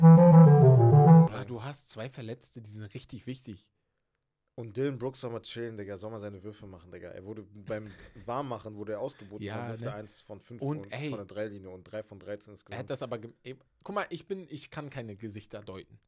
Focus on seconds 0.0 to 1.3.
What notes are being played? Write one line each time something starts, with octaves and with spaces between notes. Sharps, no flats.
E3
F3
E3
D3
C3
A#2
D3
E3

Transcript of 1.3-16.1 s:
Oder du hast zwei Verletzte, die sind richtig wichtig. Und Dylan Brooks soll mal chillen, Digga. Soll mal seine Würfe machen, Digga. Er wurde beim Warmmachen wurde er ausgeboten. Ja, durfte ne? eins von fünf Und, von, ey. von der Dreilinie und drei von 13 Er insgesamt. hat das aber. Ey, guck mal, ich bin, ich kann keine Gesichter deuten.